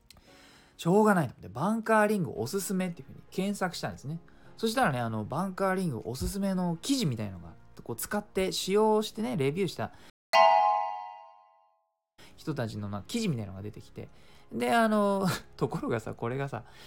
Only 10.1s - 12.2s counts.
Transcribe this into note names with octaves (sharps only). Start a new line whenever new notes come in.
E5 F#5 G#5 A#5 C6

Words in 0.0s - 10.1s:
しょうがないと。思ってバンカーリングおすすめっていうふうに検索したんですね。そしたらねあのバンカーリングおすすめの記事みたいのがこう使って使用してねレビューした